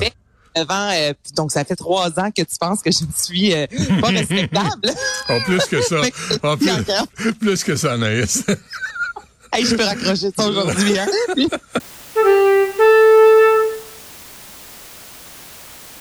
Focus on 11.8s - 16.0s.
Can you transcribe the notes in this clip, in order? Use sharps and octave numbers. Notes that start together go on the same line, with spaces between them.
A4
G4
A4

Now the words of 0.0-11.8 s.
fait. Euh, donc ça fait trois ans que tu penses que je suis euh, pas respectable. En plus que ça. En plus, que ça, Anaïs. hey, je peux raccrocher ça aujourd'hui. Hein?